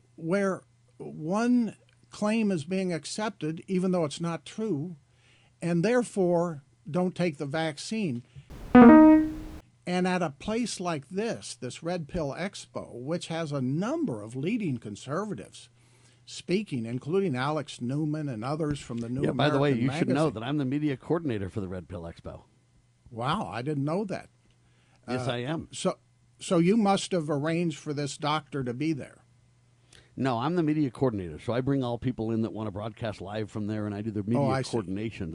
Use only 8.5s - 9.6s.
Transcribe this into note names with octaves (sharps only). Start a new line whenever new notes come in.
B3
A#3
D#4